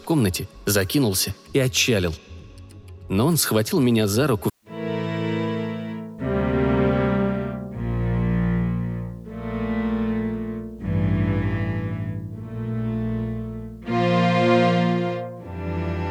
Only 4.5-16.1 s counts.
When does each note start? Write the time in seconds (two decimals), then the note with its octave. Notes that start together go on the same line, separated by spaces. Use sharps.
4.67 A2 E3 A3 E4 A#4
6.21 D2 C3 G3 A#3
7.74 A#1 A#2 F3
9.28 A#1 A#2 A3
10.80 A1 G2 E3
12.34 A#1 A#2 A3
13.87 A#2 F3 A#3 F4 C5
15.41 F2 E3 G3 D4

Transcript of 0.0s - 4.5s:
комнате, закинулся и отчалил. Но он схватил меня за руку,